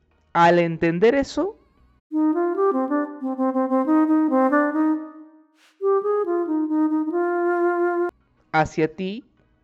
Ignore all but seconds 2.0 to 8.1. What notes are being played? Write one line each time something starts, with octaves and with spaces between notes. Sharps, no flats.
D#4
F4
G4
C4
D4
C4
C4
C4
C4
D#4
D#4
C4
D4
D#4
G4
G#4
F4
D#4
D#4
D#4
D#4
F4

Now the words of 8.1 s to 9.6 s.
hacia ti